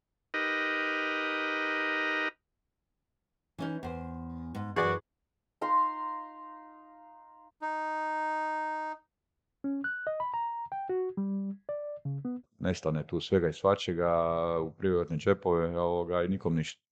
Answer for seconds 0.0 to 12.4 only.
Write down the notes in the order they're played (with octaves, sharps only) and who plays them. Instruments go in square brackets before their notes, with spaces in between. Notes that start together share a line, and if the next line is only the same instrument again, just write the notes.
[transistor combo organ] D#4 G4 A#4 B4 D#5
[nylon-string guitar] E3 C#4 D#4
E2 C5
G#2
[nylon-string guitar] F#2 E3 [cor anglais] F#4 [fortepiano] G#4 D5
[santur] D#4 F5 A#5 C6
[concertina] D#4
[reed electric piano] C#4
F#6
D#5
B5
A#5
G5
F#4
G3
D5
C#3
B3